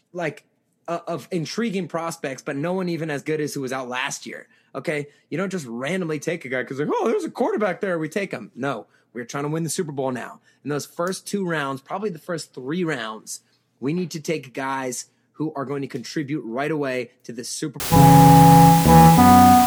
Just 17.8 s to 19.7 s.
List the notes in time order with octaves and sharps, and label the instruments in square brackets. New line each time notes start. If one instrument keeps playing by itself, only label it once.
[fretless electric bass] G1 C#3 [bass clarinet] E3
[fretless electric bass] D#2 [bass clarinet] E3
[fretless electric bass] F#2 [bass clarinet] B3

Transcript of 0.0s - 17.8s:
like Uh, of intriguing prospects, but no one even as good as who was out last year. Okay, you don't just randomly take a guy because like, oh, there's a quarterback there, we take him. No, we're trying to win the Super Bowl now. In those first two rounds, probably the first three rounds, we need to take guys who are going to contribute right away to the Super